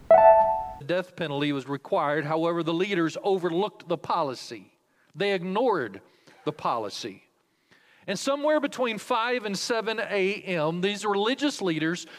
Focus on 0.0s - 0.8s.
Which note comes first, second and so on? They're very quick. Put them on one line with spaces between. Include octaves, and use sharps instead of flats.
E5 F#5 A5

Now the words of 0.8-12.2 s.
death penalty was required. However, the leaders overlooked the policy. They ignored the policy. And somewhere between 5 and 7 a.m., these religious leaders